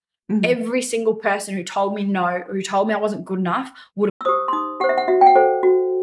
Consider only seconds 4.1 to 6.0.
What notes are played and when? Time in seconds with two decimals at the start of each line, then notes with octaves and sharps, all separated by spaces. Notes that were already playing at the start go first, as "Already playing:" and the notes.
4.21 E6
4.25 G4 C5 D#6
4.48 C6
4.53 D#4 D#6
4.80 G4 C5 F#5
4.89 E5
4.98 F#5
5.08 F#4 E5
5.21 G5
5.26 F#5
5.35 A4 C5
5.63 F#4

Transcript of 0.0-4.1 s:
Mhm. every single person who told me no who told me I wasn't good enough would